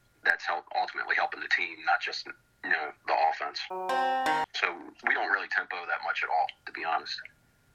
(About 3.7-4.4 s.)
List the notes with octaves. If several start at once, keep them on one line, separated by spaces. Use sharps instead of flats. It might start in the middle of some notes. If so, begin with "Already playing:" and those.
Already playing: F#3
C4
D#3